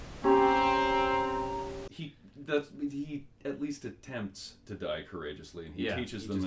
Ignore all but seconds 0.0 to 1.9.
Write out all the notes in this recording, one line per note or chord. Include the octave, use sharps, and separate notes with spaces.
C4 C#4 G4 A#5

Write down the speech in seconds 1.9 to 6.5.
He that's he at least attempts to die courageously, and he Yeah, teaches he them